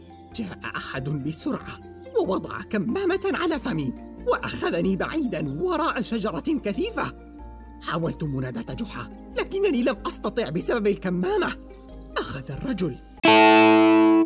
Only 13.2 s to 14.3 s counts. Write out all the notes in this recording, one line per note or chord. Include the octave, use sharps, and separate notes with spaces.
E4 A4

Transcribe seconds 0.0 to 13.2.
جاء أحد بسرعة ووضع كمامه على فمي وأخذني بعيدا وراء شجرة كثيفة. حاولت مناداه جحا لكنني لم أستطع بسبب الكمامة. أخذ الرجل